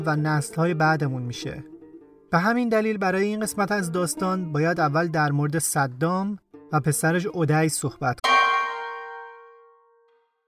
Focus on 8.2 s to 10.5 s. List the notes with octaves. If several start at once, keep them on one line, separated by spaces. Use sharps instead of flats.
A#4 G5 C6 C#6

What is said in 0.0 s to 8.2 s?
و نسلهای بعدمون میشه. به همین دلیل برای این قسمت از داستان باید اول در مورد صدام و پسرش اودعی صحبت